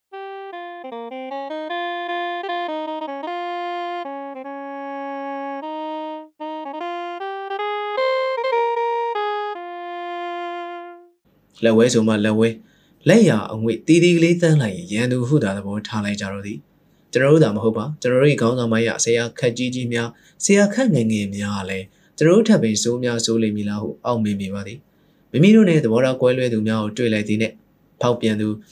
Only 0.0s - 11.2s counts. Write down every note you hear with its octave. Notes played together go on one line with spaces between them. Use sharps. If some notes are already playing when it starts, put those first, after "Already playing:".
G4
F4
C4
A#3
C4
C#4
D#4
F4
F4
G4
F4
D#4
D#4
D#4
C#4
D#4
F4
C#4
C4
C#4
D#4
D#4
C#4
D#4
F4
G4
G4
G#4
C5
A#4
C5
A#4
A#4
G#4
F4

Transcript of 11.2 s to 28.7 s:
လက်ဝဲဆိုမှလက်ဝဲလက်ရအငွေတီးတီးကလေးတန်းလိုက်ရင်ရန်သူဟုသာသဘောထားလိုက်ကြတော့သည်ကျွန်တော်တို့သာမဟုတ်ပါကျွန်တော်တို့၏ခေါင်းဆောင်ပိုင်းရဆရာခက်ကြီးကြီးများဆရာခက်ငယ်ငယ်များလည်းကျွန်တော်တို့ထပ်ပြီးစိုးများစိုးလိမ့်မည်လားဟုအောက်မေ့မိပါသည်မိမိတို့နဲ့သဘောထားကွဲလွဲသူများကိုတွေ့လိုက်သည်နဲ့ဖောက်ပြန်သူ